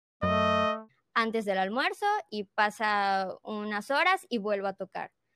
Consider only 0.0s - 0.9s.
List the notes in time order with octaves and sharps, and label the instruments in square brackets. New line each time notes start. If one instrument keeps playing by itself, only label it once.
[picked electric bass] F#2 [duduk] A3 [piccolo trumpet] D#5